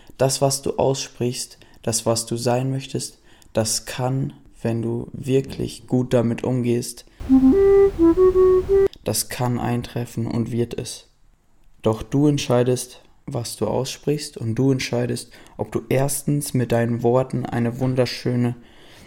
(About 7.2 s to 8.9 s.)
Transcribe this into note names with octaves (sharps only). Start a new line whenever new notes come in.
C4
C4
G4
E4
F#4
F#4
G4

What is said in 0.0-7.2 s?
Das, was du aussprichst, das, was du sein möchtest, das kann, wenn du wirklich gut damit umgehst,